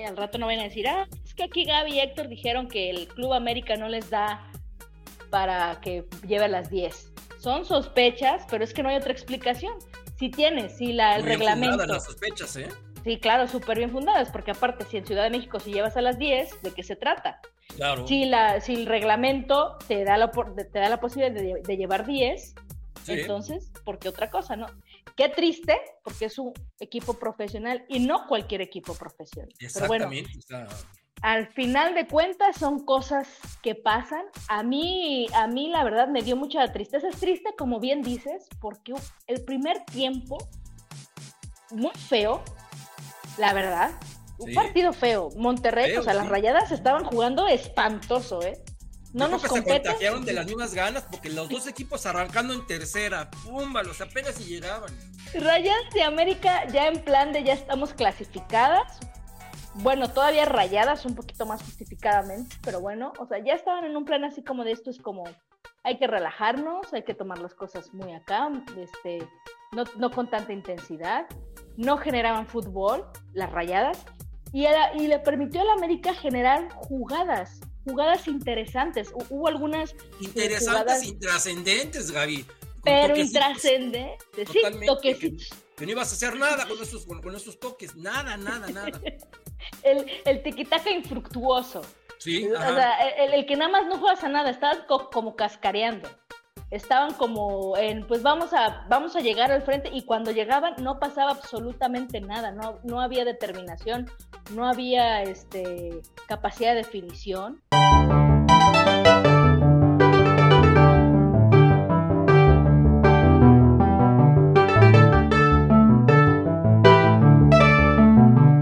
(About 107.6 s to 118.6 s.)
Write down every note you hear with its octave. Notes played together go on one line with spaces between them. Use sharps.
D3 G5 B5
D2
D3
D2
E3 G5 B5
G5 B5
G2
E5 A5
G3 D5 G5
G2 B4 E5
D3 A4 D5
E2
D3
G2
D3 G4 B4
G4
G2
A4
D3 A4 D5
G4 B4
E2
A4
D3 G4
D2
G3
A2
D3 G4
G2
E3
G2
D3 G4
D2
D3
D2
D3 G4
E2
B2
E2
G3
B2
D3
G2
G3 G4
A4
A2
G4
D3 A4
D2 G4
D3 A4
D2
A3
B2
D3 A4
G2
E3
A2
E3 G4 B4
A2
D3
D2
E5
D3 A4 D5
D2
A3
B2
D3